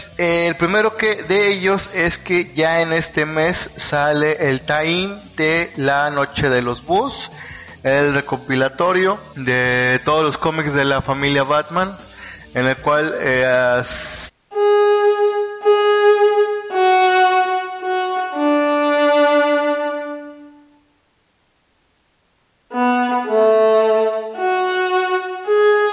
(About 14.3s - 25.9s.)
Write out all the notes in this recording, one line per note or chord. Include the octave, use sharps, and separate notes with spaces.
G#4
G#4
F#4
F#4
D4
B3
A3
F#4
G#4